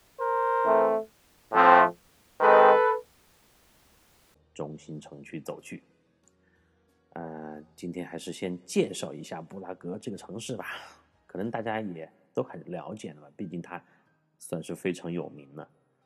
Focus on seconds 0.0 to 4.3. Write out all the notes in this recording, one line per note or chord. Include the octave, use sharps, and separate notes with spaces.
A#4 C5
E3 A3 C4
A2 F3 A3 C4
D#3 G#3 C4 A4 B4